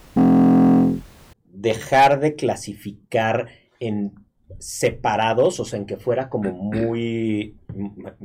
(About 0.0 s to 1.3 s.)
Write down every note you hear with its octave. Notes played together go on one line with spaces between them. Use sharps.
F1